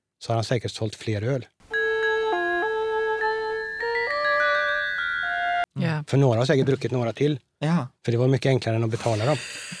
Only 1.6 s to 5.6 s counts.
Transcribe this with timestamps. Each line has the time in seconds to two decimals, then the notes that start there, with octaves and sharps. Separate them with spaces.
1.74 A4 G#6
2.03 G#6
2.33 F4
2.62 A4
3.21 A4 A6
3.80 A#4 A#6
3.95 B6
4.09 D5 A#6
4.25 G#6
4.40 F#6
4.55 G6
4.69 G6
4.98 F6
5.29 F5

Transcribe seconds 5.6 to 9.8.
Yeah. För några har säkert druckit några till. Ja. För det var mycket enklare än att betala dem.